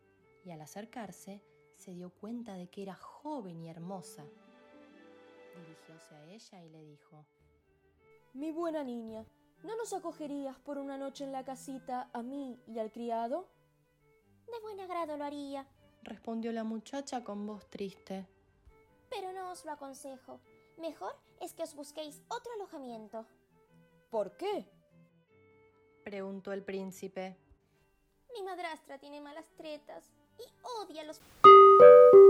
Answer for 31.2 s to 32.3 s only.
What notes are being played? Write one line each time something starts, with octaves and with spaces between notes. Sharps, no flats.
G4 D#6
B4 D5
G4